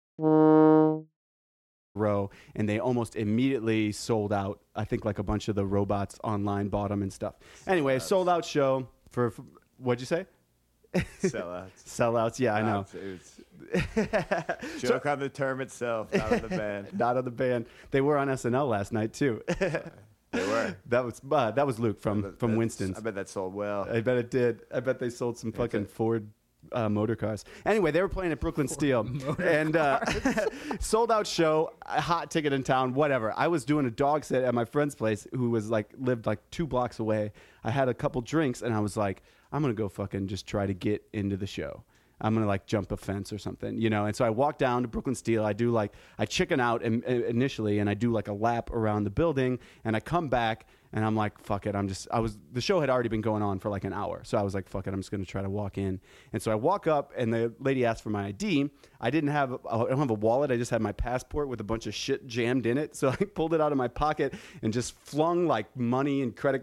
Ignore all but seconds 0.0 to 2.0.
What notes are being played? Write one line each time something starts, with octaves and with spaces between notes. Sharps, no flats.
D#3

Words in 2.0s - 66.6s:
row, and they almost immediately sold out. I think like a bunch of the robots online bought them and stuff. Anyway, sold out show for, for what'd you say? Sellouts. Sellouts. Yeah, I know. It's, it's joke on the term itself, not on the band. Not on the band. They were on SNL last night too. They were. that was uh, that was Luke from from Winston's. I bet that sold well. I bet it did. I bet they sold some fucking. Ford uh, motor cars. Anyway, they were playing at Brooklyn Steel and uh, sold out show, hot ticket in town, whatever. I was doing a dog sit at my friend's place who was like lived like two blocks away. I had a couple drinks and I was like, I'm gonna go fucking just try to get into the show. I'm gonna like jump a fence or something, you know. And so I walk down to Brooklyn Steel. I do like I chicken out in, initially, and I do like a lap around the building, and I come back, and I'm like, fuck it. I'm just I was the show had already been going on for like an hour, so I was like, fuck it. I'm just gonna try to walk in. And so I walk up, and the lady asked for my ID. I didn't have I don't have a wallet. I just had my passport with a bunch of shit jammed in it. So I pulled it out of my pocket and just flung like money and credit